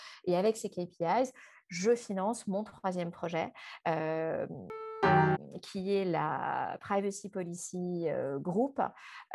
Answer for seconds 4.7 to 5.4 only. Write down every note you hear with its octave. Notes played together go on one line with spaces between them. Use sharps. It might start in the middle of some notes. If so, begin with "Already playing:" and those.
Already playing: A4
F#2 D#3 F#3 G4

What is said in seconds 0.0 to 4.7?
Et avec ces KPIs, je finance mon troisième projet, euh,